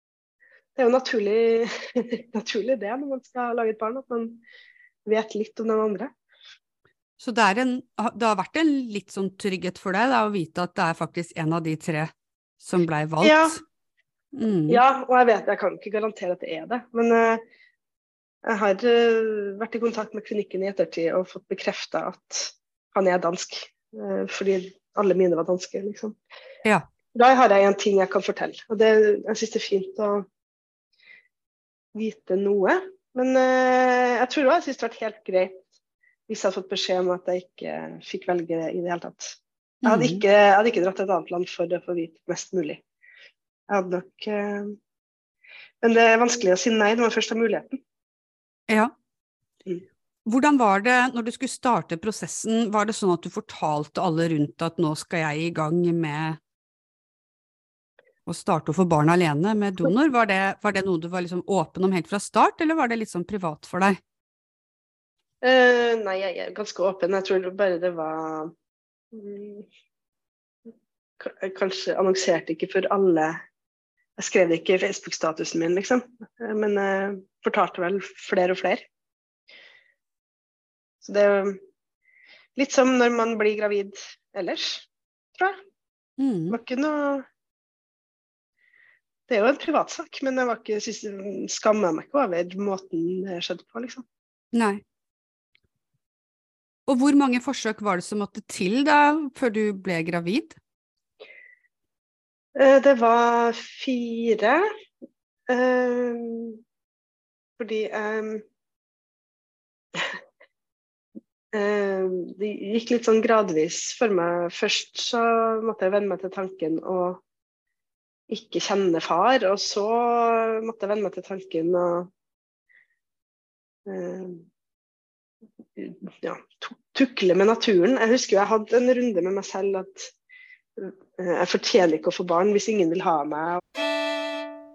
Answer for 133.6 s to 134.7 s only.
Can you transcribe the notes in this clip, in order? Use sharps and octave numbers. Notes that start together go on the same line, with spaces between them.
D4 E5